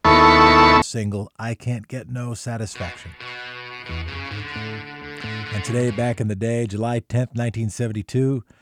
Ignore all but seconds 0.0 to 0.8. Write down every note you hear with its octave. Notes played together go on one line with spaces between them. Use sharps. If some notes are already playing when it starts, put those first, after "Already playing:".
D#2 B3 E4 A4 C#6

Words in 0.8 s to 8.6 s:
single, I Can't Get No Satisfaction. And today, back in the day, July 10th, 1972,